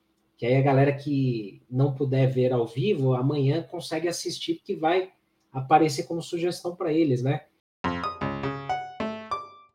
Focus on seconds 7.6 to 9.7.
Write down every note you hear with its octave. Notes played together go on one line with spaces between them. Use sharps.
F2
D#6
C#2
C#3
F#5
A3
D6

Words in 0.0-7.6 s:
Que aí a galera que não puder ver ao vivo, amanhã consegue assistir, porque vai aparecer como sugestão para eles, né?